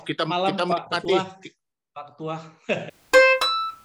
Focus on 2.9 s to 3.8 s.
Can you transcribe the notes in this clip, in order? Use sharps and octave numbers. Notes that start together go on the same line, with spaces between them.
C5
E6